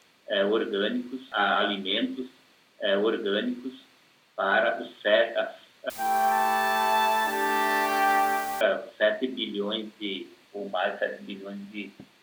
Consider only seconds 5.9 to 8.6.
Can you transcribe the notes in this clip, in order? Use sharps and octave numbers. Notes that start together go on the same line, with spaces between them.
A3 E4 G4 G5
A5
A3 D4 G4 A5
G5